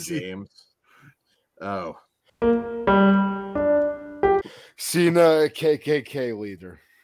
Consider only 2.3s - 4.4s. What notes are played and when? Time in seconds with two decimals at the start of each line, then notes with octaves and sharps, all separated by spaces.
2.42 A#3
2.87 G3
3.55 D4
4.23 G4